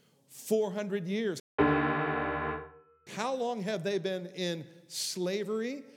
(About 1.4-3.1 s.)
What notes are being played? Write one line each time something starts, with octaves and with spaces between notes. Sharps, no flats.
D#2 D3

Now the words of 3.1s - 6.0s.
How long have they been in slavery?